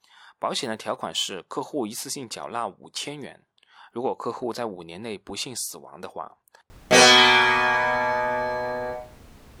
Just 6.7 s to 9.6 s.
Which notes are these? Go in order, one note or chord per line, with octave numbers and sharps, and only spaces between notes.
B2 A#3 B3